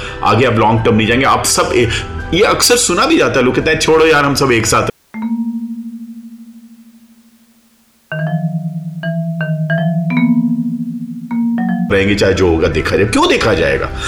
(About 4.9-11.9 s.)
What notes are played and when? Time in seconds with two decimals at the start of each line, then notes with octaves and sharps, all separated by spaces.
5.14 A3
5.22 A#3
8.12 D#3
8.19 E3
8.27 F3
9.03 E3
9.40 D#3
9.70 E3
9.78 F3
10.10 B3
10.17 A#3
11.31 A#3
11.58 F#3
11.69 F3